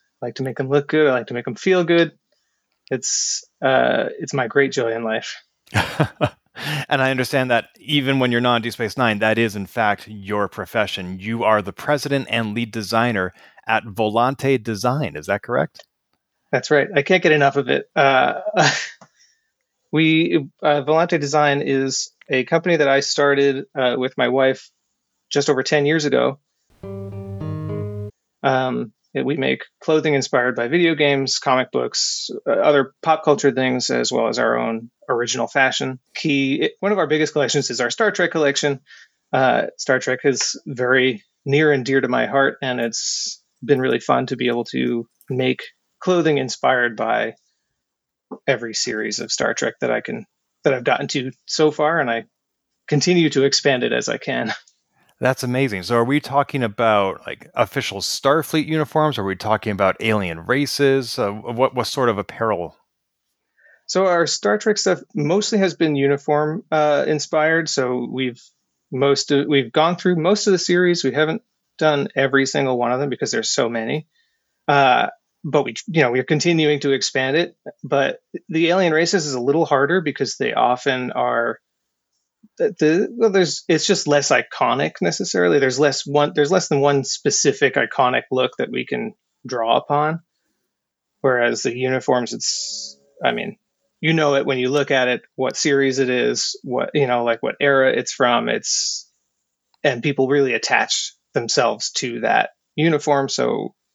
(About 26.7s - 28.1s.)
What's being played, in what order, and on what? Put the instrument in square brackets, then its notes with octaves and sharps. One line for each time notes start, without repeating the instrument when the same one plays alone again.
[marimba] G#2 [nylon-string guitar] G3
[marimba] G2 [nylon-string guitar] G3
[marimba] G#2 [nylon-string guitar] D#3
[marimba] G#2 [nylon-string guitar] G#3